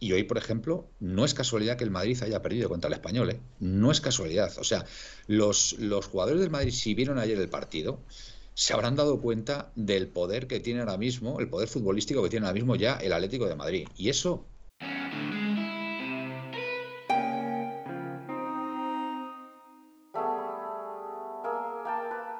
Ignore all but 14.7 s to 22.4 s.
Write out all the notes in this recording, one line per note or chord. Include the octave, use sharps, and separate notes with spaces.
E2 C#4
A2 D3
G#3
E4
C3
A#4 B4
C#3 A#3 C#4 G5
C#3 F3
C4 D#4
G3 A3 B3 G#4
B5
A#3 G#4 A#4 E6
A#3 G5 A5
B4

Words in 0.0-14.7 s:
Y hoy, por ejemplo, no es casualidad que el Madrid haya perdido contra el español. ¿eh? No es casualidad. O sea, los, los jugadores del Madrid, si vieron ayer el partido, se habrán dado cuenta del poder que tiene ahora mismo, el poder futbolístico que tiene ahora mismo ya el Atlético de Madrid. Y eso,